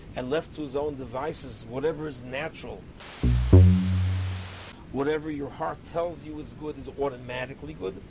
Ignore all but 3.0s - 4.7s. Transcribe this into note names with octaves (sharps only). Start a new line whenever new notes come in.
B1
F#2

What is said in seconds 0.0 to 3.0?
and left to his own devices, whatever is natural,